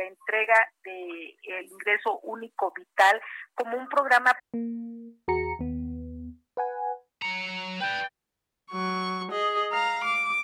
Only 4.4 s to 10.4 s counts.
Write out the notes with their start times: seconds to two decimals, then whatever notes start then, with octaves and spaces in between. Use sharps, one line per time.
4.54 A#3
5.28 E2 F#4 G#4 A#5 C#7
5.59 D#2 B3
6.57 B4 F#5 G#5
7.22 F#3 A#5 C#7
7.80 B4 D5 G5
8.71 F#3 C#6
9.32 G#4 D#5
9.72 F5 A#5
10.04 D6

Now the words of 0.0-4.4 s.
entrega del el ingreso único vital, como un programa